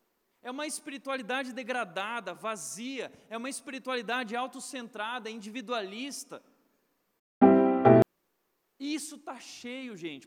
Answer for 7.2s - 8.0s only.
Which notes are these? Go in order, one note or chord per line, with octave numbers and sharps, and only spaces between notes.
G3 C4 E4 G4
B2 A3 E4 G4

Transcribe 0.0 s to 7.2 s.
É uma espiritualidade degradada, vazia, é uma espiritualidade autocentrada, individualista.